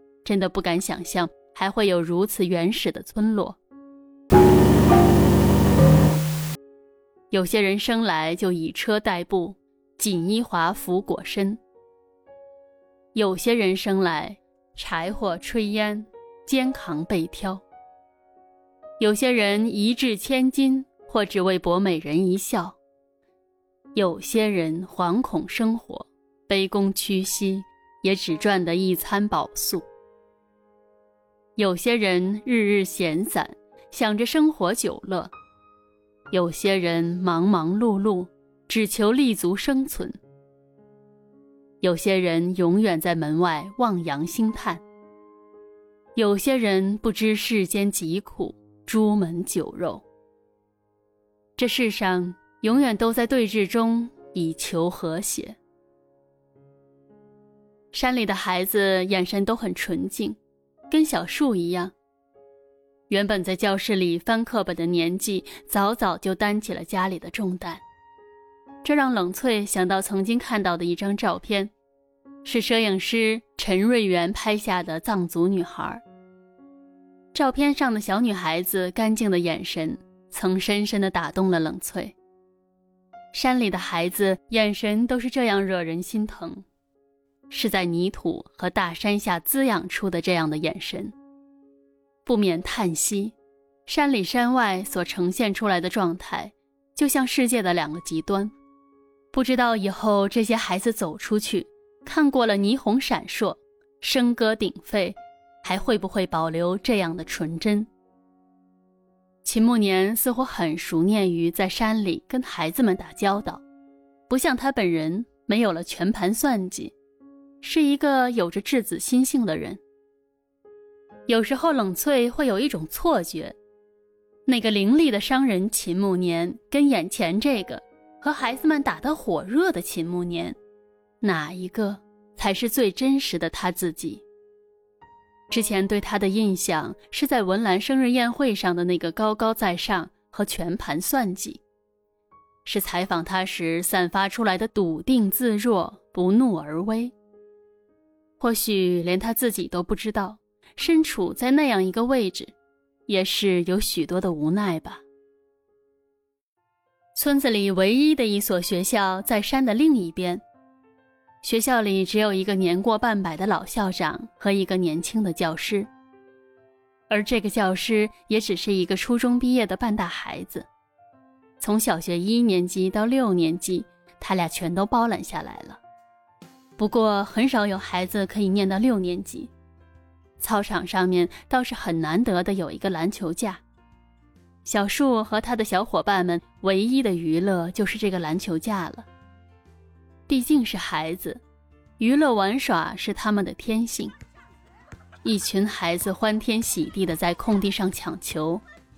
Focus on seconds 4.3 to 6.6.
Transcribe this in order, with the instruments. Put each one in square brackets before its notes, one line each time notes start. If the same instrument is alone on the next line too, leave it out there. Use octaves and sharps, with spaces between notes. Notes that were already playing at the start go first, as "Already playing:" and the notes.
[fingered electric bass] D2 G2 A#2 [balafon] F#4 G#5
[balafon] F4 F5 G5
D#3